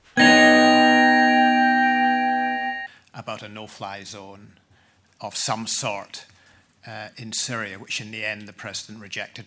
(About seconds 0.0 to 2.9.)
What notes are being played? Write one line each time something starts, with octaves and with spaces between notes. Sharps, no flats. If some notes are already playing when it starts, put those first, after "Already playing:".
B3 D#4 G5 G#6 A#6 F7